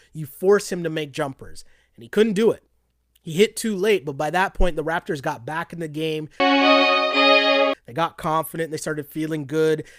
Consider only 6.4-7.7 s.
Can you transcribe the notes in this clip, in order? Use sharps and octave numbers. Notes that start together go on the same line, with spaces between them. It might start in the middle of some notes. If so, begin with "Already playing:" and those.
Already playing: C#4 F#4
D#5
C#4 G#4 D#5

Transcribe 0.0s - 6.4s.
You force him to make jumpers and he couldn't do it he hit too late, but by that point, the Raptors got back in the game.